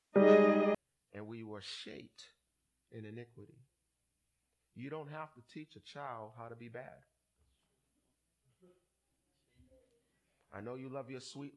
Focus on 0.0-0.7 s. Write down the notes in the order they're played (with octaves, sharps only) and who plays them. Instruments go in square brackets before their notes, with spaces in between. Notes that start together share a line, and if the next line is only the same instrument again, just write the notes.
[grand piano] G3 [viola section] G#3 D#4 G#4 D#5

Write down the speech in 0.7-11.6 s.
And we were shaped in iniquity. You don't have to teach a child how to be bad. I know you love your sweet